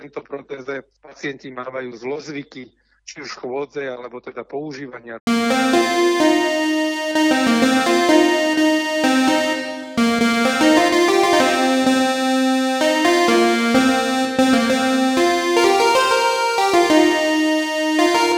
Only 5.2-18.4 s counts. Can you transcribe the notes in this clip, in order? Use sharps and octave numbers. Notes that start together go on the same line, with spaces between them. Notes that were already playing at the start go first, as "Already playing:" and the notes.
A#3
C4
F4
D#4
D#4
C4
A#3
C4
F4
D#4
D#4
C4
D#4
A#3
A#3
C4
D#4
F4
F4
G4
F4
D#4
C4
C4
D#4
F4
A#3
C4
C4
A#3
C4
F4
A#4
G4
A#4
C5
A#4
G4
F4
D#4
F4
A#4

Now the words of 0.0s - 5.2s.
entoprotéze pacienti mávajú zlozvyky, či už chôdze, alebo teda používania